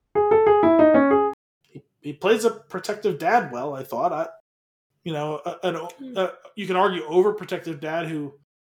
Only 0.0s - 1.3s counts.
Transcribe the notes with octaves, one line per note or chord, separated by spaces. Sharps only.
G#4
A4
G#4
E4
D#4
C#4
G#4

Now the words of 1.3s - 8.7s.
he he plays a protective dad well. I thought. I, you know, a, an, a, you can argue overprotective dad who